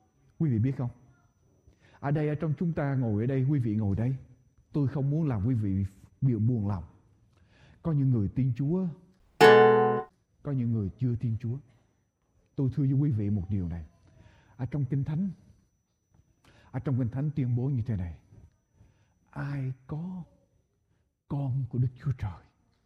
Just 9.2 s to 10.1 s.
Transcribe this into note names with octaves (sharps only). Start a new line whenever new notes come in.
B2 G#3 F#4 A4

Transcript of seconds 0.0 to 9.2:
Quý vị biết không? Ở đây ở trong chúng ta ngồi ở đây, quý vị ngồi đây Tôi không muốn làm quý vị bị buồn lòng. Có những người tin Chúa,